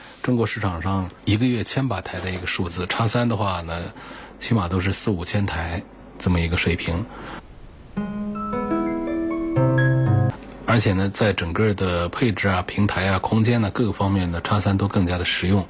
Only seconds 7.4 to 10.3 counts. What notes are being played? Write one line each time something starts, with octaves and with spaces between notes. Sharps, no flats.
G#3
E6
B3
E4
C7
D5
C#6
C3
G#6
G#2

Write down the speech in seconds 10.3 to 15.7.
而且呢，在整个的配置啊、平台啊、空间呢各个方面的叉三都更加的实用。